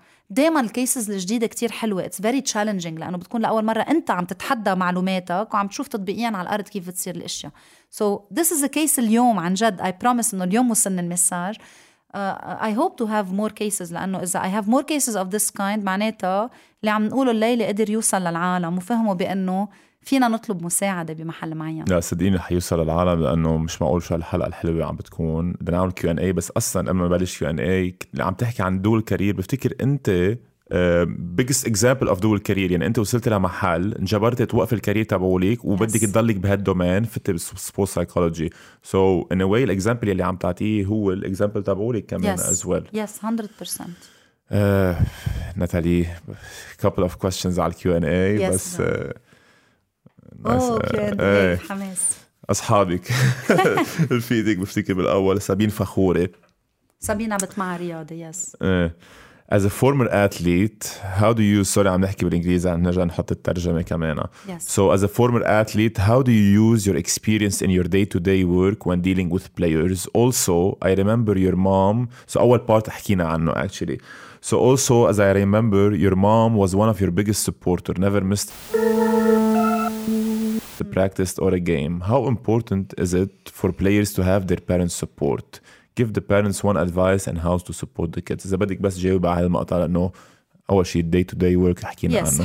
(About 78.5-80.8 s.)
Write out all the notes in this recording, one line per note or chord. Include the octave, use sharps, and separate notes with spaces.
A3 A4 A#4
F5 E6
A3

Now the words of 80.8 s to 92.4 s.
a practice or a game how important is it for players to have their parents support give the parents one advice and how to support the kids اذا بدك بس جاوب على المقطع لانه أول شيء الدي تو داي ورك حكينا يس عنه.